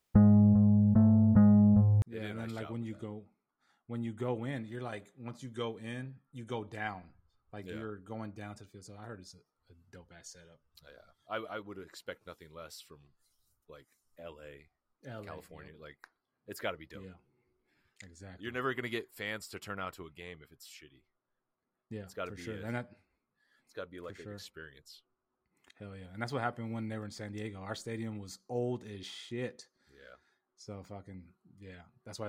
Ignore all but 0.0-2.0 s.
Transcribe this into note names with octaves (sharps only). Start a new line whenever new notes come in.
G#2 G#3
G#2
G#2 A3
G#2 G#3
G#2